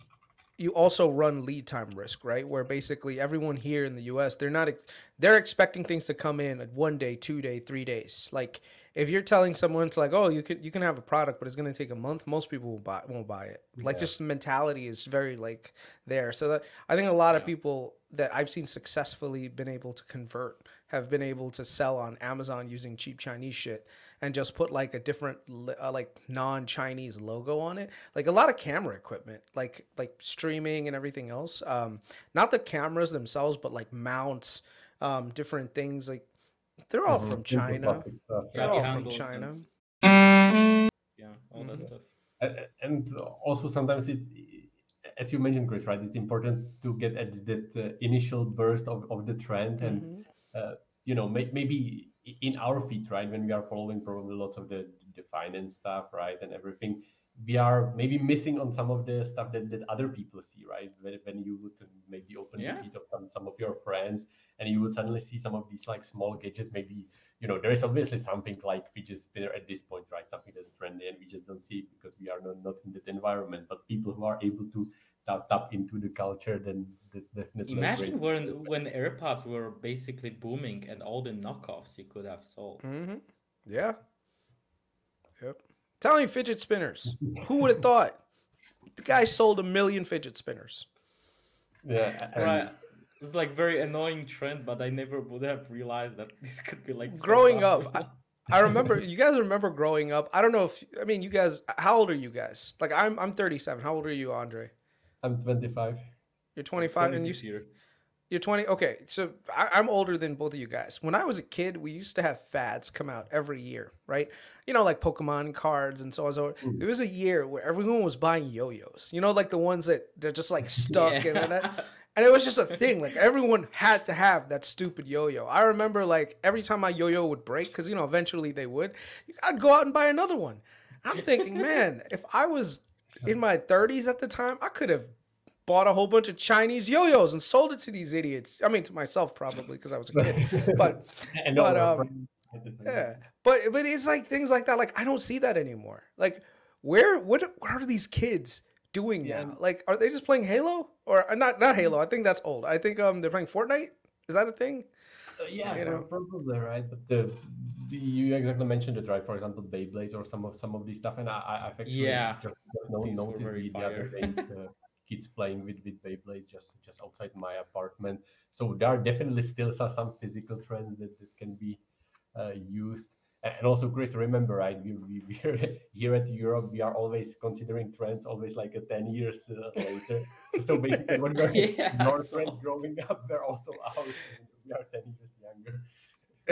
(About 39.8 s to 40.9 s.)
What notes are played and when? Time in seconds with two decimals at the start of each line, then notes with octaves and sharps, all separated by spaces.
40.03 G3
40.54 A3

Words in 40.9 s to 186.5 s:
yeah, all mm-hmm. that stuff. And also sometimes it as you mentioned, Kris, right? It's important to get at that uh, initial burst of, of the trend, and mm-hmm. uh, you know, may, maybe in our feed, right, when we are following probably lots of the the finance stuff, right, and everything, we are maybe missing on some of the stuff that, that other people see, right? When, when you would maybe open yeah. the feed of some, some of your friends and you would suddenly see some of these like small gadgets, maybe, you know, there is obviously something like fidget spinner at this point, right? Something that's trendy and we just don't see it because we are not, not in that environment. But people who are able to tap, tap into the culture, then that's definitely Imagine when, when AirPods were basically booming and all the knockoffs you could have sold. Mm-hmm. Yeah. Yep. Telling fidget spinners. Who would have thought? The guy sold a million fidget spinners. Yeah. Right. It's like very annoying trend, but I never would have realized that this could be like growing so up. I, I remember you guys remember growing up. I don't know if I mean you guys. How old are you guys? Like I'm I'm 37. How old are you, Andre? I'm 25. You're 25, and you. You're 20. Okay, so I, am older than both of you guys. When I was a kid, we used to have fads come out every year, right? You know, like Pokemon cards and so on. So mm. there was a year where everyone was buying yo-yos. You know, like the ones that they're just like stuck yeah. and that. And it was just a thing. Like everyone had to have that stupid yo-yo. I remember like every time my yo-yo would break, because you know eventually they would, I'd go out and buy another one. I'm thinking, man, if I was in my 30s at the time, I could have bought a whole bunch of Chinese yo-yos and sold it to these idiots. I mean, to myself probably because I was a kid. but but um, yeah, but but it's like things like that. Like I don't see that anymore. Like where what what are these kids doing yeah. now? Like are they just playing Halo or uh, not not Halo? I think that's old. I think um they're playing Fortnite. Is that a thing? Uh, yeah, you know? probably right. But the, the, you exactly mentioned it right. For example, Beyblades or some of some of these stuff, and I, I've actually yeah. just noticed the, the other day. Kids playing with with Beyblades just just outside my apartment. So there are definitely still some physical trends that, that can be uh, used. And also, Kris, remember, right? We, we, we're here at Europe. We are always considering trends, always like a ten years uh, later. so, so basically, when we're yeah, your growing up, we're also out. We are ten years younger.